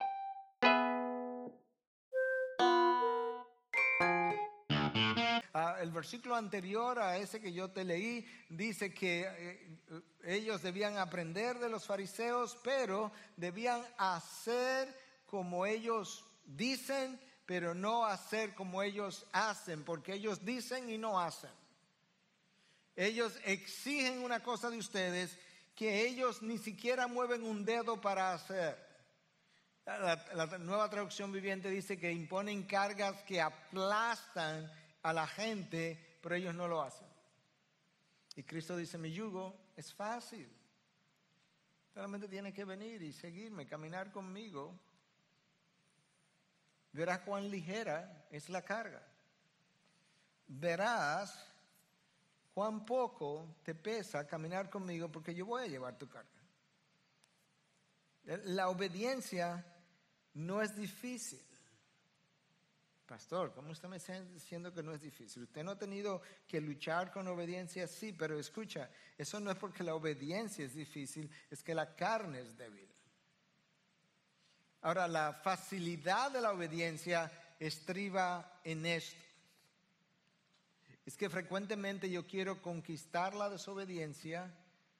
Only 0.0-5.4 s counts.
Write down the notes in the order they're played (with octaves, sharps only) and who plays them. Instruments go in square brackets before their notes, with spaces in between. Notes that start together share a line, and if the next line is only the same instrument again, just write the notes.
[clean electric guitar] G5
[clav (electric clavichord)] B3 G#4 B4 E5
[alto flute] C5
[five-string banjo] B3 [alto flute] F4
[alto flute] A#4
[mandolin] A#4 C5 C#6 [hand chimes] C7 D7
[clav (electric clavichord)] F3 [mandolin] F#4 G#5
[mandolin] G#4
[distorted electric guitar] D2
A2
A#3